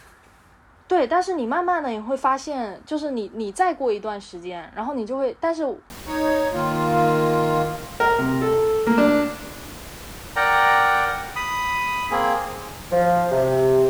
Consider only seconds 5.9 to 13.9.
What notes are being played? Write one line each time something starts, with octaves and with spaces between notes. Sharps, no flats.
D#4 C#5
D#3 A#3 F4
A#4
C3
A4
A#3
D4
A#4 D5 F#5 G5 A#5
B5 D#6
A#3 C4 G#4
F3
C3